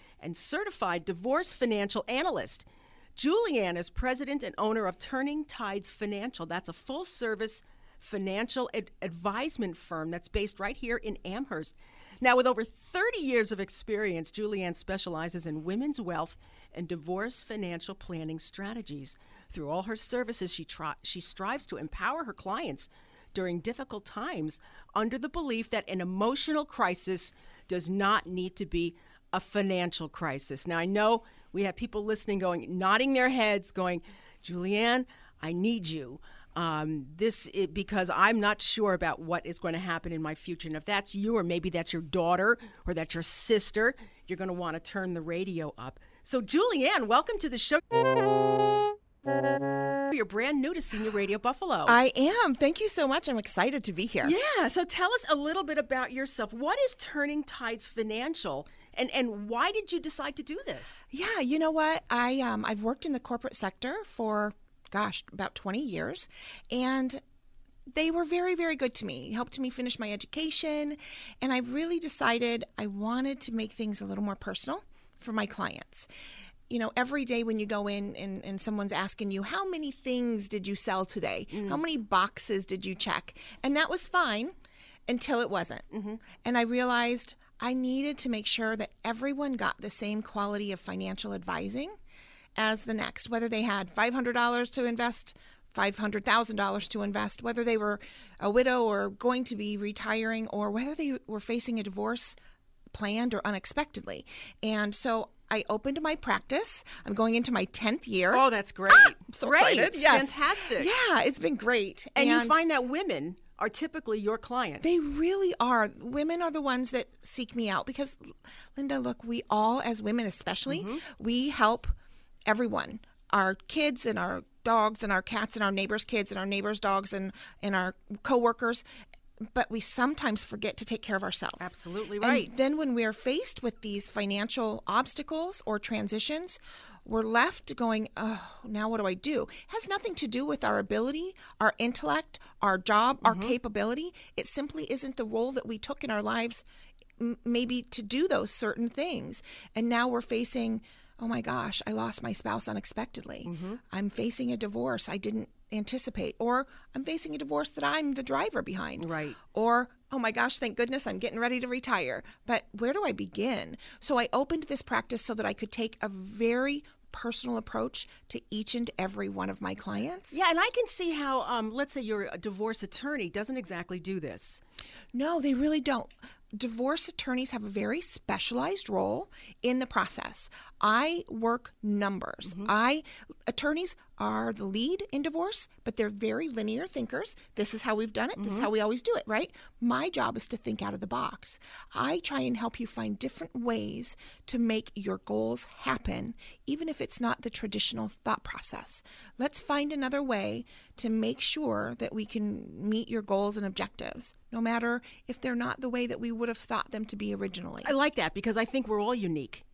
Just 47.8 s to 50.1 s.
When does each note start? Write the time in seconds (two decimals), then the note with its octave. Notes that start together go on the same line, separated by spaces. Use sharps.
47.92 C3 A#4
48.04 C5
48.15 A#4
48.20 G4
48.26 G#4
48.59 G#4
49.26 C3 C#4
49.42 C#4
49.59 C#3 C#4